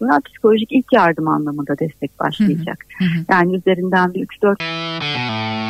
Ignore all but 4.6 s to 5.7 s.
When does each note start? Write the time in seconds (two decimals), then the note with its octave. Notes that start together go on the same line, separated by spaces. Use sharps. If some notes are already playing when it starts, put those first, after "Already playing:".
Already playing: E3
5.02 D3
5.15 B2
5.29 A2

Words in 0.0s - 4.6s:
sonra psikolojik ilk yardım anlamında destek başlayacak. Hı hı. Yani üzerinden bir 3-4